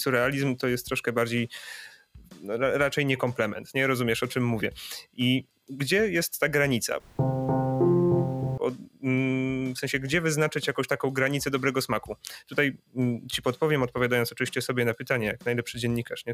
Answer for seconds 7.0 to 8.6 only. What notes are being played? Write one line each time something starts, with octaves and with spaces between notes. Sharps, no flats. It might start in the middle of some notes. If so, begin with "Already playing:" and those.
C3
C3
F3
C3
C3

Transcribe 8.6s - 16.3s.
Bo, mm, w sensie, gdzie wyznaczyć jakąś taką granicę dobrego smaku? Tutaj mm, ci podpowiem, odpowiadając oczywiście sobie na pytanie, jak najlepszy dziennikarz, nie?